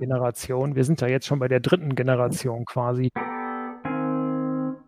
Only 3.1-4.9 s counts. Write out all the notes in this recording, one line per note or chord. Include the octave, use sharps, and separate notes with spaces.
B3 G4 A4 D5 A#5
D#3 C4 F5 G#5